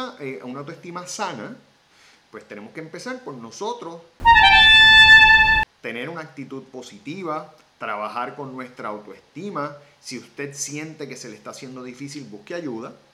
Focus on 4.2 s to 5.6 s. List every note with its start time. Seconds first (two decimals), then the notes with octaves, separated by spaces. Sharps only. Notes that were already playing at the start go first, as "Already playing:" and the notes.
4.24 A#5
4.34 A5
4.42 G5
4.51 A5